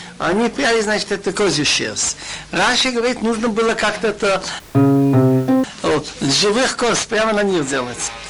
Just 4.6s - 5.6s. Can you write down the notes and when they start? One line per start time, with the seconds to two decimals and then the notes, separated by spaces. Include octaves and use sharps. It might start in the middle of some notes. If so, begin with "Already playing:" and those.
4.75 C#3
5.13 C3
5.48 C4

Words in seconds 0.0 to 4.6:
они пряли, значит, это козью шерсть. Раньше, говорит, нужно было как-то это